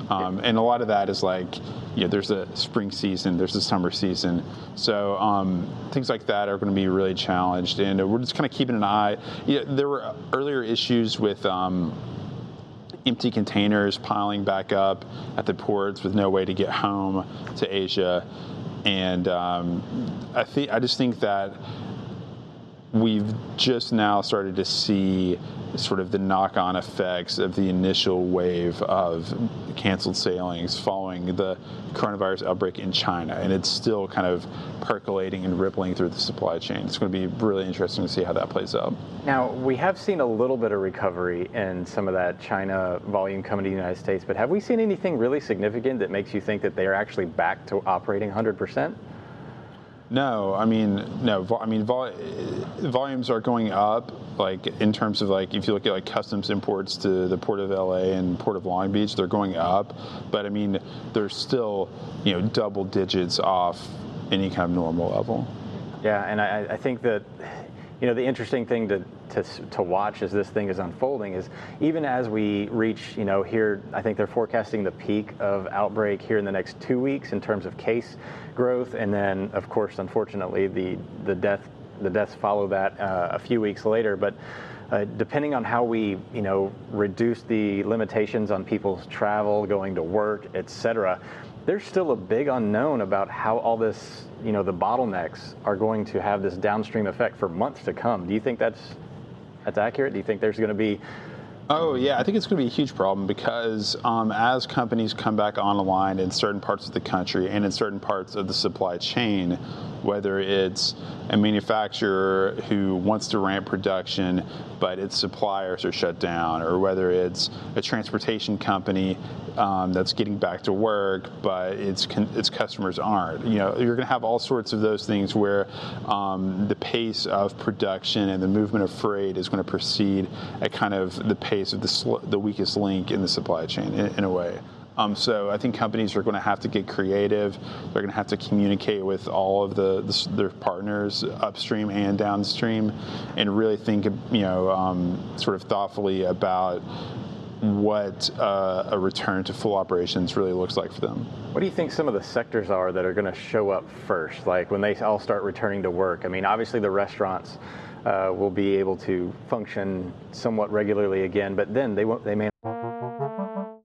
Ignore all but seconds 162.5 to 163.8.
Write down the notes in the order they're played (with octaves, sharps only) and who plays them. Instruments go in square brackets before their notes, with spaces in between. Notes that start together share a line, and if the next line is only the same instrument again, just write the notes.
[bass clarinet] A2 [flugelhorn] A#3
[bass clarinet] A#2
B2
[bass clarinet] C#3 [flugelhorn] A3
[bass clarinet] G3
G3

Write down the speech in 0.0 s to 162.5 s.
Um, and a lot of that is like you know there's a spring season there's a summer season. So um, things like that are going to be really challenged. And we're just kind of keeping an eye. You know, there were earlier issues with um, empty containers piling back up at the ports with no way to get home to Asia. And um, I think I just think that we've just now started to see sort of the knock-on effects of the initial wave of canceled sailings following the coronavirus outbreak in China, and it's still kind of percolating and rippling through the supply chain. It's going to be really interesting to see how that plays out. Now we have seen a little bit of recovery in some of that China volume coming to the United States, but have we seen anything really significant that makes you think that they are actually back to operating 100 percent? No, I mean no. I mean vol- volumes are going up, like in terms of like if you look at like customs imports to the port of LA and port of Long Beach, they're going up. But I mean, they're still you know double digits off any kind of normal level. Yeah, and I, I think that you know the interesting thing to, to to watch as this thing is unfolding is even as we reach you know here I think they're forecasting the peak of outbreak here in the next two weeks in terms of case growth, and then of course unfortunately the the death the deaths follow that uh, a few weeks later, but. Uh, depending on how we, you know, reduce the limitations on people's travel, going to work, etc there's still a big unknown about how all this, you know, the bottlenecks are going to have this downstream effect for months to come. Do you think that's that's accurate? Do you think there's going to be Oh yeah, I think it's going to be a huge problem because um, as companies come back online in certain parts of the country and in certain parts of the supply chain, whether it's a manufacturer who wants to ramp production but its suppliers are shut down, or whether it's a transportation company um, that's getting back to work but its its customers aren't. You know, you're going to have all sorts of those things where um, the pace of production and the movement of freight is going to proceed at kind of the pace of the sl- the weakest link in the supply chain in, in a way. Um, so I think companies are going to have to get creative. They're going to have to communicate with all of the, the their partners upstream and downstream, and really think you know um, sort of thoughtfully about what uh, a return to full operations really looks like for them. What do you think some of the sectors are that are going to show up first, like when they all start returning to work? I mean, obviously the restaurants uh, will be able to function somewhat regularly again, but then they won't, they may